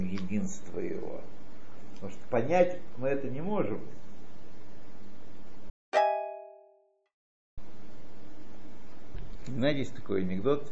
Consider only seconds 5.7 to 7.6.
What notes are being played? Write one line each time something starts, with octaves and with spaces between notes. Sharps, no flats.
G4 D#5 E5 G#5